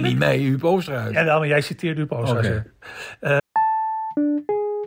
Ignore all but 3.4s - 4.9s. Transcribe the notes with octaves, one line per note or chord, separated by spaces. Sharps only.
A5
D4
G#4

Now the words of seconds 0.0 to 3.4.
Nee, niet mij, Huub Oosterhuis. Ja, wel, maar jij citeert Huub Oosterhuis. Okay.